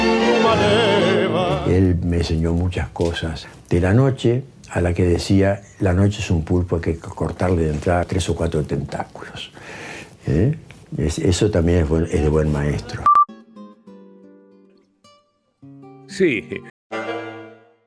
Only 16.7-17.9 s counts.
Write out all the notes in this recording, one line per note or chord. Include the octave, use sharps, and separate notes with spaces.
A2 G3
A2 A#3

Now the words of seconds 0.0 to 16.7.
maleva. Él me enseñó muchas cosas. De la noche a la que decía, la noche es un pulpo, hay que cortarle de entrada tres o cuatro tentáculos. ¿Eh? Es, eso también es, de buen maestro. Sí,